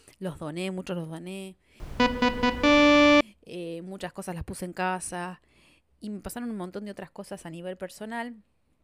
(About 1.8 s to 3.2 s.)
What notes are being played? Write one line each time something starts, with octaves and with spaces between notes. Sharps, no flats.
B3
B3
B3
D4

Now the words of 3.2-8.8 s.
eh, muchas cosas las puse en casa y me pasaron un montón de otras cosas a nivel personal,